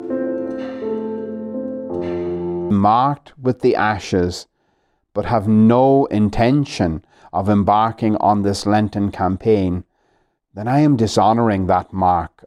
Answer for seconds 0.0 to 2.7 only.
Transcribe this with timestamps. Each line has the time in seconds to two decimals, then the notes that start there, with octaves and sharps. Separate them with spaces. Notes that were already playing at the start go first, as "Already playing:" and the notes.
Already playing: A2 C4 F4
0.10 C4
0.46 C4
0.82 A3
1.18 A3
1.54 C4
1.90 F2
2.26 F3